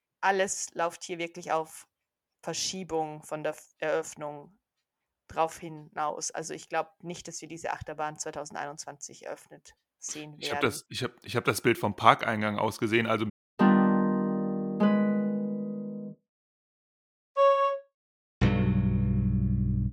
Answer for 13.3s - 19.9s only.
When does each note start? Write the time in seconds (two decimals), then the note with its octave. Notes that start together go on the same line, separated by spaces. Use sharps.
13.59 D#3 G3 B3 D4 F4
14.80 G#3 B4
17.37 C#5
18.41 B1 G2 F#3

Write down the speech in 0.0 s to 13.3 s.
alles läuft hier wirklich auf Verschiebung von der Eröffnung drauf hinaus. Also ich glaube nicht, dass wir diese Achterbahn 2021 eröffnet sehen werden. Ich habe das, ich hab, ich hab das Bild vom Parkeingang aus gesehen, also ein